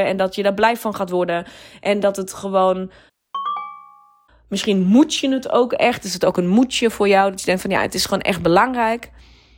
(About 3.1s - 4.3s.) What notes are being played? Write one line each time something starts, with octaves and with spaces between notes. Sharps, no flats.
C#6
D6
G#5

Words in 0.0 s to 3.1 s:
En dat je daar blij van gaat worden. En dat het gewoon.